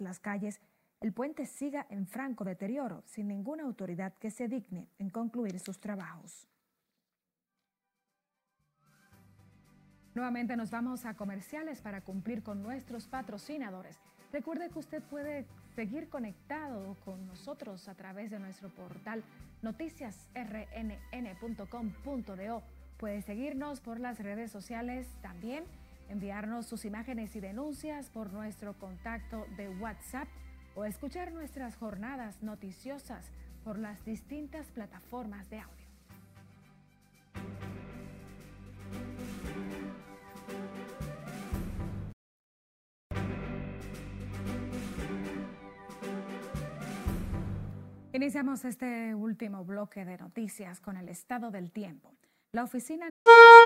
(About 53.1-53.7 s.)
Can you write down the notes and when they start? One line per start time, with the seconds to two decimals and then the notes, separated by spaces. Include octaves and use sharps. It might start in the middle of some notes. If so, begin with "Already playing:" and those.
53.28 A#4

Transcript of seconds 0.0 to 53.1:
las calles, el puente siga en franco deterioro sin ninguna autoridad que se digne en concluir sus trabajos. Nuevamente nos vamos a comerciales para cumplir con nuestros patrocinadores. Recuerde que usted puede seguir conectado con nosotros a través de nuestro portal noticiasrnn.com.do. Puede seguirnos por las redes sociales también, enviarnos sus imágenes y denuncias por nuestro contacto de WhatsApp o escuchar nuestras jornadas noticiosas por las distintas plataformas de audio. Iniciamos este último bloque de noticias con el estado del tiempo. La Oficina